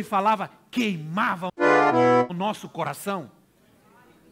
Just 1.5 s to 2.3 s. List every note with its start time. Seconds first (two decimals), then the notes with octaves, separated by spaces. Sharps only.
1.60 D3 G#3 D4 F4 B4
1.91 B2 B3 E4